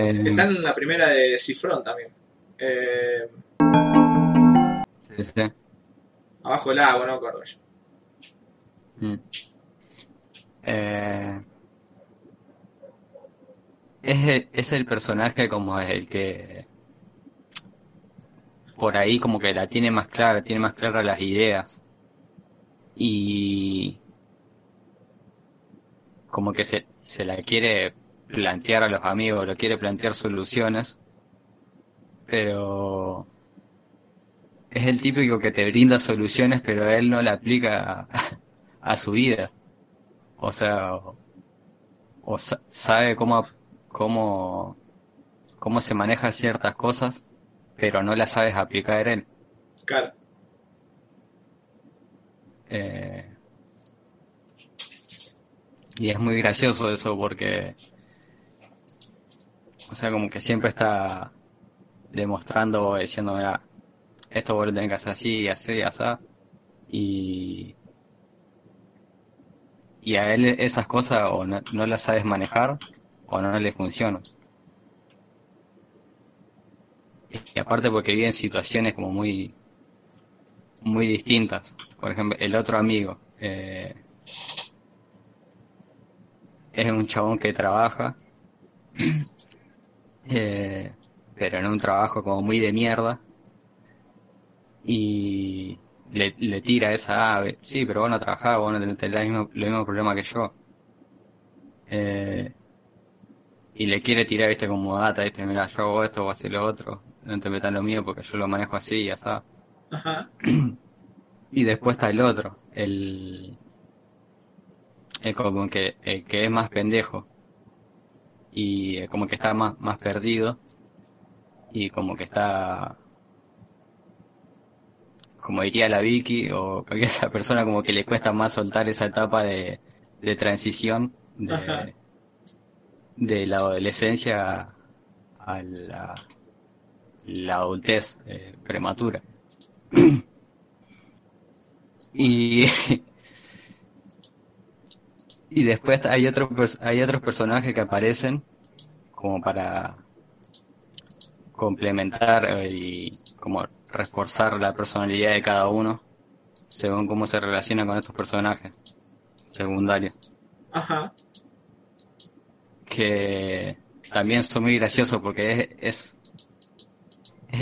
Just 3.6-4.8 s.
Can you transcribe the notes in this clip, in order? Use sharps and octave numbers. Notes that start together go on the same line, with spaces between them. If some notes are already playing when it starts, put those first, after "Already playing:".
Already playing: E3 B3 D4
E3 A5
B3 D4
E3
B3 D4
G3 G5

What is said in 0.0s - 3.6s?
Eh, Está en la primera de Cifrón también. Eh,